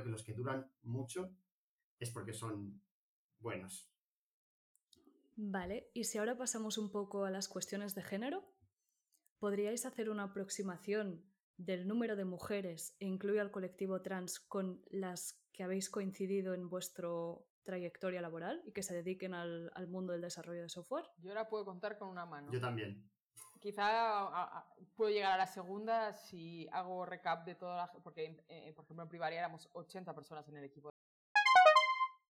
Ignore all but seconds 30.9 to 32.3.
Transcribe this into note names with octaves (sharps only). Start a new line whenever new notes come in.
G#5
C6
F#5
D#5
C6